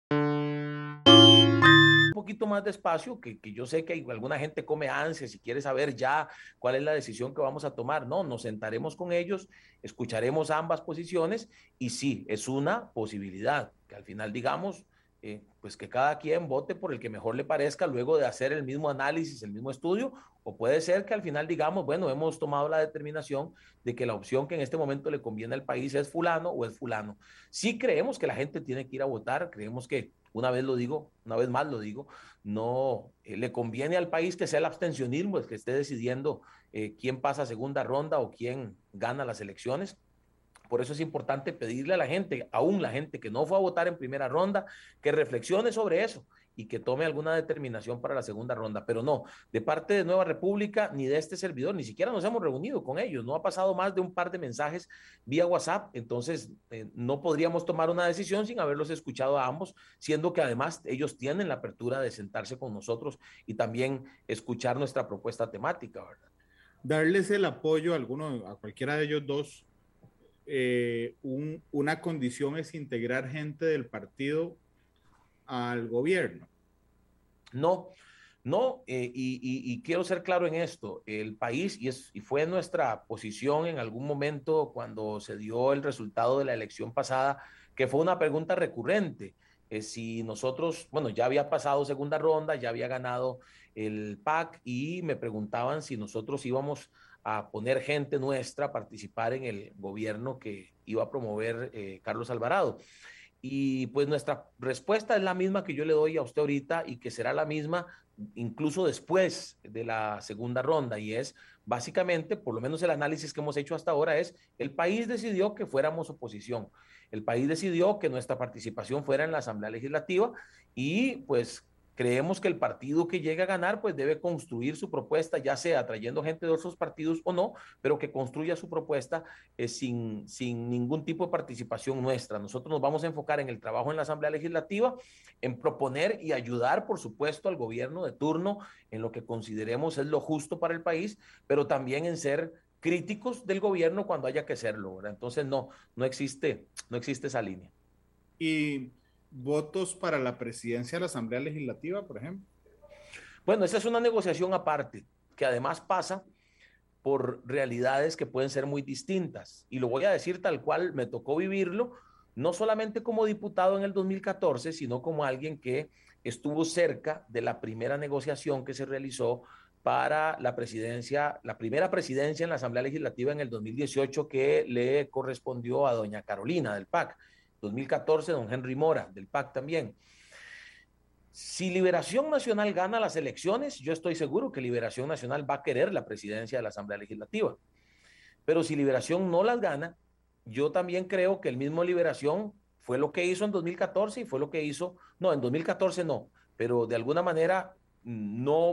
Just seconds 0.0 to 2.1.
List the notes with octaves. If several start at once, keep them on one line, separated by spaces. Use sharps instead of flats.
D3
A2 C#4 E4 F4 D6 G7
D3 E4 C6 D#6 G6 A6 A#6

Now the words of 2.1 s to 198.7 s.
poquito más de espacio, que, que, yo sé que alguna gente come ansias y quiere saber ya cuál es la decisión que vamos a tomar. No, nos sentaremos con ellos, escucharemos ambas posiciones y sí, es una posibilidad, que al final digamos, eh, pues que cada quien vote por el que mejor le parezca luego de hacer el mismo análisis, el mismo estudio, o puede ser que al final digamos, bueno, hemos tomado la determinación de que la opción que en este momento le conviene al país es fulano o es fulano. Sí creemos que la gente tiene que ir a votar, creemos que, una vez lo digo, una vez más lo digo, no eh, le conviene al país que sea el abstencionismo, el que esté decidiendo eh, quién pasa segunda ronda o quién gana las elecciones por eso es importante pedirle a la gente, aún la gente que no fue a votar en primera ronda, que reflexione sobre eso y que tome alguna determinación para la segunda ronda. Pero no, de parte de Nueva República ni de este servidor, ni siquiera nos hemos reunido con ellos. No ha pasado más de un par de mensajes vía WhatsApp. Entonces, eh, no podríamos tomar una decisión sin haberlos escuchado a ambos, siendo que además ellos tienen la apertura de sentarse con nosotros y también escuchar nuestra propuesta temática, ¿verdad? Darles el apoyo a alguno, a cualquiera de ellos dos eh, una condición es integrar gente del partido al gobierno. No, no, eh, y, quiero ser claro en esto, el país, y, es, y fue nuestra posición en algún momento cuando se dio el resultado de la elección pasada, que fue una pregunta recurrente. Eh, si nosotros, bueno, ya había pasado segunda ronda, ya había ganado el PAC y me preguntaban si nosotros íbamos a poner gente nuestra a participar en el gobierno que iba a promover eh, Carlos Alvarado. Y pues nuestra respuesta es la misma que yo le doy a usted ahorita y que será la misma incluso después de la segunda ronda y es básicamente, por lo menos el análisis que hemos hecho hasta ahora es, el país decidió que fuéramos oposición, el país decidió que nuestra participación fuera en la Asamblea Legislativa y pues Creemos que el partido que llegue a ganar, pues debe construir su propuesta, ya sea trayendo gente de otros partidos o no, pero que construya su propuesta eh, sin, sin ningún tipo de participación nuestra. Nosotros nos vamos a enfocar en el trabajo en la Asamblea Legislativa, en proponer y ayudar, por supuesto, al gobierno de turno en lo que consideremos es lo justo para el país, pero también en ser críticos del gobierno cuando haya que serlo. Entonces, no, no existe, no existe esa línea. Y votos para la presidencia de la Asamblea Legislativa, por ejemplo? Bueno, esa es una negociación aparte, que además pasa por realidades que pueden ser muy distintas. Y lo voy a decir tal cual me tocó vivirlo, no solamente como diputado en el 2014, sino como alguien que estuvo cerca de la primera negociación que se realizó para la presidencia, la primera presidencia en la Asamblea Legislativa en el 2018 que le correspondió a doña Carolina del PAC. 2014, don Henry Mora, del PAC también. Si Liberación Nacional gana las elecciones, yo estoy seguro que Liberación Nacional va a querer la presidencia de la Asamblea Legislativa. Pero si Liberación no las gana, yo también creo que el mismo Liberación fue lo que hizo en 2014 y fue lo que hizo, no, en 2014 no, pero de alguna manera no